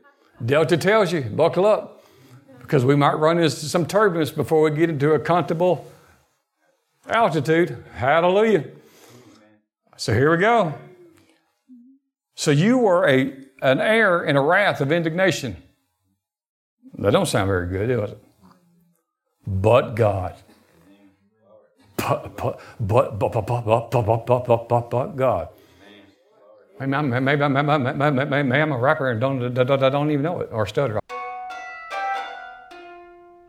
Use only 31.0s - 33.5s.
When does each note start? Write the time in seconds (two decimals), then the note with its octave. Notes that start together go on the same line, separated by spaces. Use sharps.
31.09 B3 C#6
31.50 E5 F5
31.91 C5 D5 E5 G5
32.14 B3 F5 C6 F#6
32.71 F4